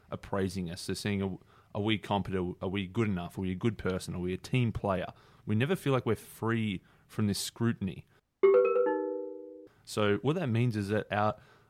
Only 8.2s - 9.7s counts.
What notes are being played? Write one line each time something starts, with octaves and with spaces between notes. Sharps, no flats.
G4
B4
A#4
B4
D#4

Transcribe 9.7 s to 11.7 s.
So, what that means is that our